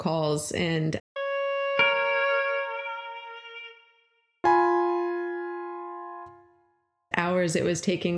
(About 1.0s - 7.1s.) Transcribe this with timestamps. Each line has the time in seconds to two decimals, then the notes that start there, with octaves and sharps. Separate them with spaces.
1.17 C#5
1.79 A#4
4.44 F4 G#5 B5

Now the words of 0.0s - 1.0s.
calls and